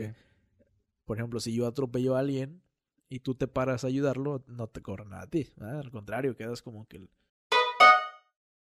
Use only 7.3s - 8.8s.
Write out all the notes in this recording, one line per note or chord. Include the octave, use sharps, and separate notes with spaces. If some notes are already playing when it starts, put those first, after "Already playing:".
B4 D#5
D#5 F#5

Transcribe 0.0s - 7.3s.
Que, por ejemplo, si yo atropello a alguien y tú te paras a ayudarlo, no te cobran nada a ti, ¿verdad? Al contrario, quedas como que el,